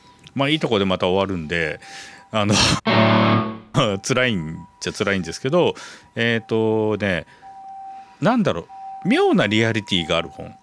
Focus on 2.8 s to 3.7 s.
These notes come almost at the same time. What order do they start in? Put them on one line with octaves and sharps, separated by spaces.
A3 F#3 A2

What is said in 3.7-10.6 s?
辛いんじゃ辛いんですけどえっ、ー、とねなんだろう妙なリアリティがある本。